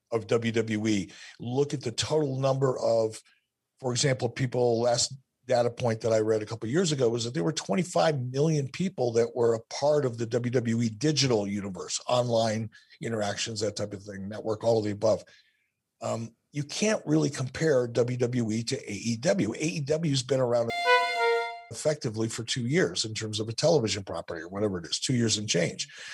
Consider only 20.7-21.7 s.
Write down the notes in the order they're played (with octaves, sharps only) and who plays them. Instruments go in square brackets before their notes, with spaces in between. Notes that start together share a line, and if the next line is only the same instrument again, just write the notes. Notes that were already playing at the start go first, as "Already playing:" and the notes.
Already playing: [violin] F5
[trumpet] B4
A#4